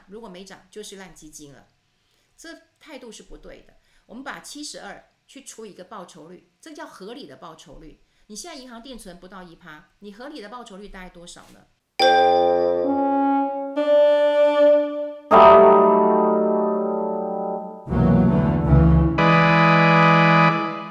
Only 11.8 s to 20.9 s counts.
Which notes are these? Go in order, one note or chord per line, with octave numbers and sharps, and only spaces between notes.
F2 C5 G5
C#4
D4 D5
F#3 G3 A3 D#4
C2 F#2 B2 E3 F#3 A#3
E2 D3 E3 A3
C#2 C#3 E3
E3 G#3 B4 D5 D#5